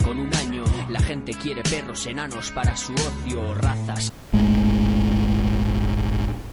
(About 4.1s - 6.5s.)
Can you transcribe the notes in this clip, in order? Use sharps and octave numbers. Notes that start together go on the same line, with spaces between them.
D#1 G#1 A2 G#3